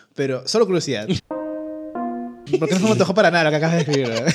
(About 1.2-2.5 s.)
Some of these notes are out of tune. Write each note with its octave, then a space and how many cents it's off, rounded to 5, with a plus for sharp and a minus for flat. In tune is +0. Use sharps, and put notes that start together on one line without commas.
D#4 +0 C5 +0 D#5 +0
B3 -30 F4 +0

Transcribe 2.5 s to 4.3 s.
Porque no me antojó para nada lo que acabas de escribir.